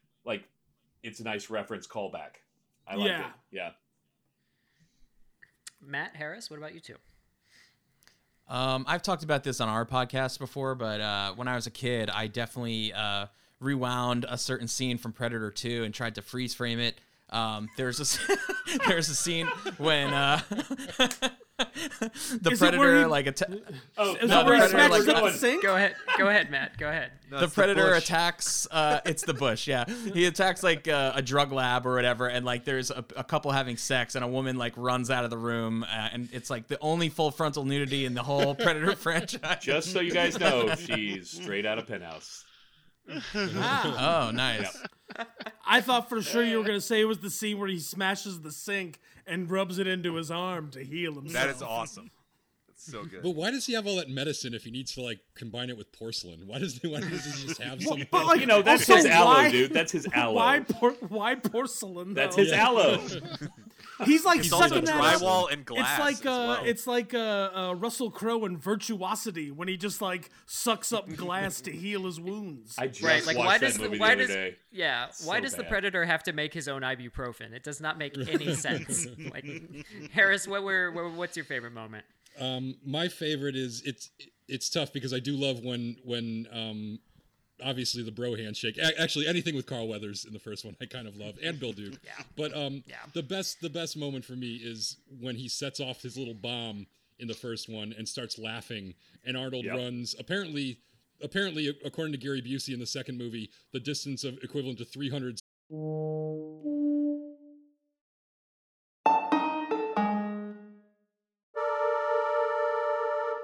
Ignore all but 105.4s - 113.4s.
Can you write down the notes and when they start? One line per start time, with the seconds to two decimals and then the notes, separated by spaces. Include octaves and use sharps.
105.72 D#3
106.64 D4
109.06 A5
109.32 D#4
109.71 A4
109.97 G#3
111.56 A4 A#4 D5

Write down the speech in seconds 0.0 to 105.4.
like it's a nice reference callback i like Yeah. it yeah matt harris what about you two Um, I've talked about this on our podcast before, but uh, when I was a kid, I definitely uh, rewound a certain scene from Predator 2 and tried to freeze frame it. Um, there's a there's a scene when uh, the Is predator he- like atta- oh Is No, that where he the Predator, smashes like, up the sink? go ahead go ahead matt go ahead No, the predator bush. attacks uh it's the bush yeah he attacks like uh, a drug lab or whatever and like there's a, a couple having sex and a woman like runs out of the room uh, and it's like the only full frontal nudity in the whole predator franchise just so you guys know she's straight out of penthouse. oh nice I thought for sure you were gonna say it was the scene where he smashes the sink and rubs it into his arm to heal himself. That is awesome. That's so good. But why does he have all that medicine if he needs to like combine it with porcelain? Why does he, why does he just have some? But like, you know that's also, his aloe why- dude that's his aloe Why por- why porcelain? that's though? his aloe He's like He's sucking that up. drywall and glass. It's like uh, well. it's like uh, uh, Russell Crowe in Virtuosity when he just like sucks up glass to heal his wounds. i just right like watched why that does the, movie why the other does day yeah why So does the predator have to make his own ibuprofen it does not make any sense like harris what were what, what's your favorite moment Um, my favorite is it's it's tough because I do love when when um, obviously the bro handshake. A- actually, anything with Carl Weathers in the first one, I kind of love, and Bill Duke. Yeah. But um, Yeah. the best the best moment for me is when he sets off his little bomb in the first one and starts laughing, and Arnold Yep. runs apparently. Apparently, according to Gary Busey in the second movie, the distance of equivalent to 300